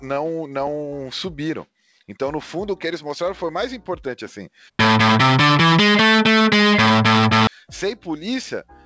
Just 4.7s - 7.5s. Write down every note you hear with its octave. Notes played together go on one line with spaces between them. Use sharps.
A2
A2
C3
D3
E3
G#3
A3
A3
G#3
A2
A2
A2